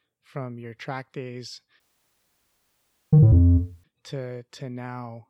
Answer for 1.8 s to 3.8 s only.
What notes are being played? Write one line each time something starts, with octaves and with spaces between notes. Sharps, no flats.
D#3
A2
F2